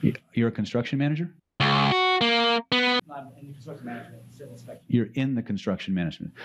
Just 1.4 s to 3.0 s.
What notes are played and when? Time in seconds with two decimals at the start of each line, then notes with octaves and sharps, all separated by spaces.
1.60 C#2
1.92 F#4
2.21 A#3
2.72 B3